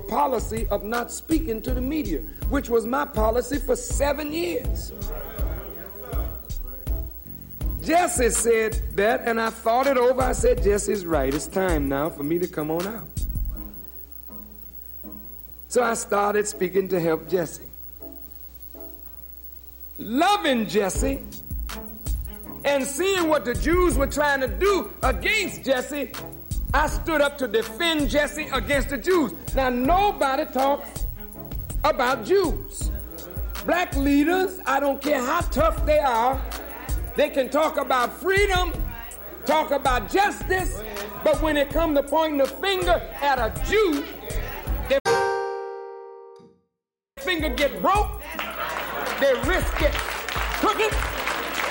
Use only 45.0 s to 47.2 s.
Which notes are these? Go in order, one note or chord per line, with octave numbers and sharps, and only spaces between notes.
G4 A#4 C5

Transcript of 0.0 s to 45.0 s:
policy of not speaking to the media, which was my policy for seven years? Jesse said that, and I thought it over. I said, Jesse's right. It's time now for me to come on out. So I started speaking to help Jesse. Loving Jesse and seeing what the Jews were trying to do against Jesse, I stood up to defend Jesse against the Jews. Now, nobody talks about Jews. Black leaders, I don't care how tough they are, they can talk about freedom, talk about justice, But when it come to pointing the finger at a Jew, their